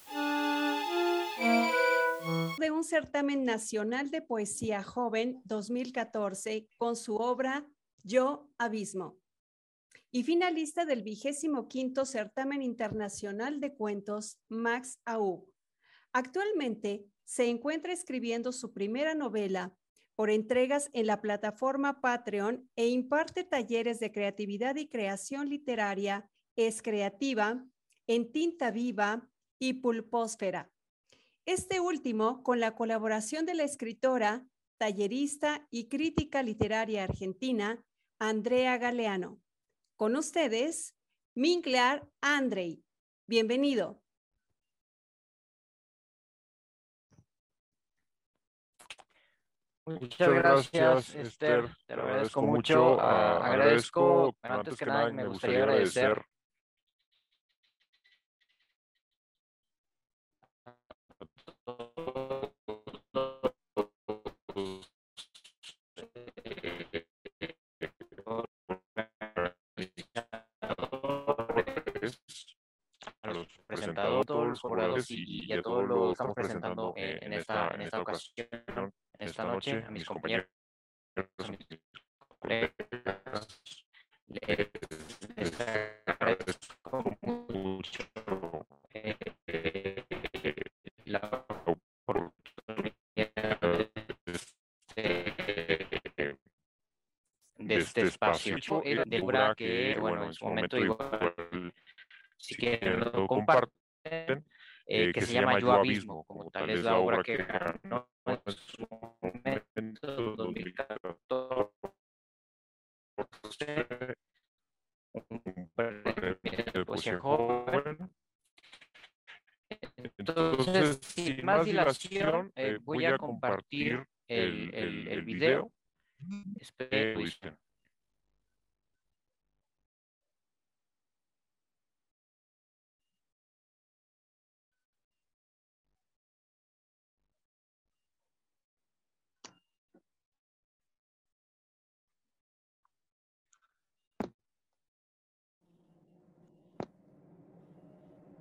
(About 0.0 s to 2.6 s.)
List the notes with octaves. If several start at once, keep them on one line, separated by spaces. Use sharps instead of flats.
D4 G#4 A5
F4
A#3 E4 C5 D7
B4
E3 C#6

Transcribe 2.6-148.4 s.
de un certamen nacional de poesía joven 2014 con su obra Yo Abismo y finalista del vigésimo quinto certamen internacional de cuentos Max Aub. Actualmente se encuentra escribiendo su primera novela por entregas en la plataforma Patreon e imparte talleres de creatividad y creación literaria Es Creativa, en Tinta Viva y Pulpósfera. Este último con la colaboración de la escritora, tallerista y crítica literaria argentina, Andrea Galeano. Con ustedes, Minklar Andrei. Bienvenido. Muchas gracias, Esther. Te lo agradezco mucho. Ah, agradezco, antes que nada, me gustaría agradecer a los presentadores, todos los jurados y, a todos los que estamos presentando en, esta, en esta ocasión esta noche a mis compañeros, a mis colegas. Les, agradezco mucho eh, la oportunidad de, de este espacio. De, de que, bueno, en su momento igual, si quieren lo comparten, eh, que, se, llama Yo Abismo, como tal es la obra que ganó en su momento, 2014, un poesía joven. Entonces, sin más dilación, eh, voy a compartir el, el, el video. Espero que